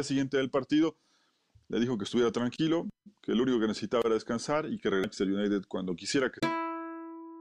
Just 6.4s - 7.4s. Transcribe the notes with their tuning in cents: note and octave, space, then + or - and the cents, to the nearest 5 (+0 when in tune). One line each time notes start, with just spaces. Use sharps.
E4 +0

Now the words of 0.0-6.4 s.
siguiente del partido le dijo que estuviera tranquilo, que lo único que necesitaba era descansar y que regresara a United cuando quisiera, que